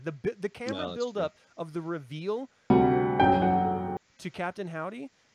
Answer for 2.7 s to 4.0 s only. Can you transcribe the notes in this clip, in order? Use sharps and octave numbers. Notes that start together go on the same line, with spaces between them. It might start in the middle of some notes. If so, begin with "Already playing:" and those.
Already playing: D2 C3 G3 F#5
F#2 F#3 G5
F#5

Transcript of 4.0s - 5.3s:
to Captain Howdy